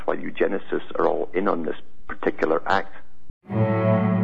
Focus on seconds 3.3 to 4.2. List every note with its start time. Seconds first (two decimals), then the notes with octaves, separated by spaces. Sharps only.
3.47 A2 F#3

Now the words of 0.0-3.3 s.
why eugenicists are all in on this particular act.